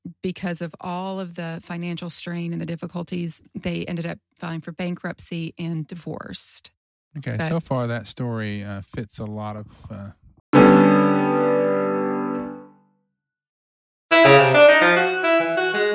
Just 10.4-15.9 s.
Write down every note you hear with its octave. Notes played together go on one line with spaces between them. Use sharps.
D3 G3 B3 C#4
E4
C#3
C3
D4
D#4
F3
F#4
E4
E3
F#4
G#3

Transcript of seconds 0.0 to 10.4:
because of all of the financial strain and the difficulties, they ended up filing for bankruptcy and divorced. Okay, But- so far that story uh, fits a lot of uh,